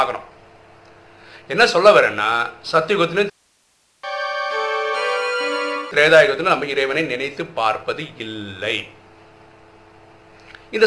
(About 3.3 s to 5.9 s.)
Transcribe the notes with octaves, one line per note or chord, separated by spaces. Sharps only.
C#5 D5 G5
A4
B4 F6
D4 C#5